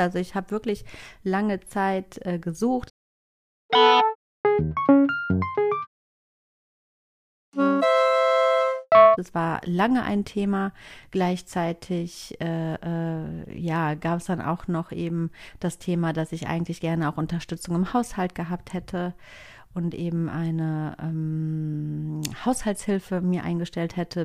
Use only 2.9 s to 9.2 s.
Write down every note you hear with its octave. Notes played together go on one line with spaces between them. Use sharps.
A4 F#5 B5
G#4
D#2
C#6
C#4
F6
F#2
C6
G#4
D6
G3 C#4
C5 E5
E5 C#6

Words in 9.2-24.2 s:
Es war lange ein Thema. Gleichzeitig, äh, äh, ja, gab es dann auch noch eben das Thema, dass ich eigentlich gerne auch Unterstützung im Haushalt gehabt hätte und eben eine ähm, Haushaltshilfe mir eingestellt hätte.